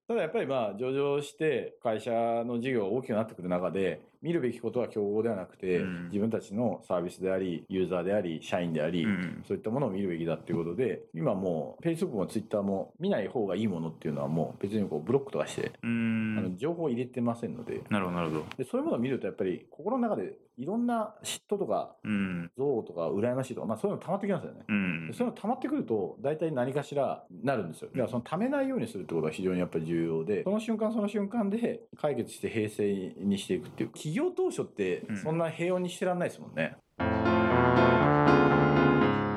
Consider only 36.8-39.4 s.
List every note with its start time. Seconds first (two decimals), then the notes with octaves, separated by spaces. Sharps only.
36.99 F2 A2
37.25 F3 A3 F4
37.50 F2 B2
37.76 F3 A3 F4
38.00 D2 D3
38.25 C#3 G#3 B3 F4
38.50 D2 D3
38.76 C#3 G#3 B3 F4
39.01 G#2 C#3